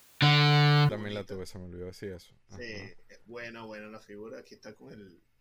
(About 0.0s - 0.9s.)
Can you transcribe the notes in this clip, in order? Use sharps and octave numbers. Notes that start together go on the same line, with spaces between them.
D3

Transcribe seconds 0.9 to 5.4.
también la tuve, se me olvidó decir eso. Ajá. Sí, es buena, buena la figura, aquí está con el,